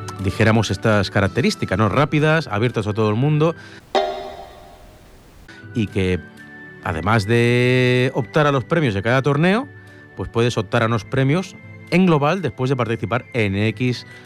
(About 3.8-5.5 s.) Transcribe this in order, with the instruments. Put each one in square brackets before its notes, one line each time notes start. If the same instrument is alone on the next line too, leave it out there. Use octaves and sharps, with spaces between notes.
[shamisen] G4 D#5 F5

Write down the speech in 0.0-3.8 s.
dijéramos, estas características, ¿no? Rápidas, abiertas a todo el mundo